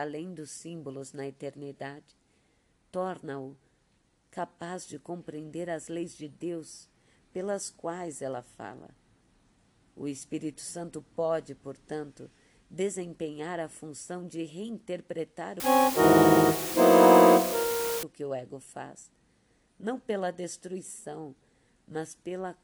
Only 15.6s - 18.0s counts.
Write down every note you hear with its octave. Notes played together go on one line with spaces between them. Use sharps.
C4 C#4 G#5
D#2 G#2 E3 F#4 A#4 D#5
F#3 A#3 B3 D#4 E4 C5
A#4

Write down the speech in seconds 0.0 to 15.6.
além dos símbolos na eternidade torna-o capaz de compreender as leis de Deus pelas quais ela fala. O Espírito Santo pode, portanto, desempenhar a função de reinterpretar